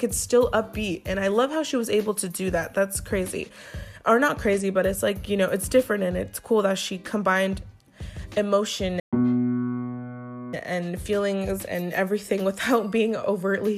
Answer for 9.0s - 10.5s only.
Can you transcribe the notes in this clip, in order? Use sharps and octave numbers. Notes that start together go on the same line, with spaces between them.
B2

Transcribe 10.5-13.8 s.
and feelings and everything without being overtly